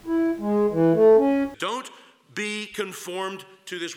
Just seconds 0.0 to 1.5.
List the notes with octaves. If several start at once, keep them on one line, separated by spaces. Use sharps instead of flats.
E4
G#3
E3
A3
C#4